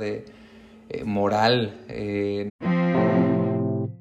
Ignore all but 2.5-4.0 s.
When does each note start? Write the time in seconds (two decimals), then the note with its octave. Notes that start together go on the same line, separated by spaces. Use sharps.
2.61 F3 C4
2.94 A2 C3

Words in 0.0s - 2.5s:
de eh, moral. Eh,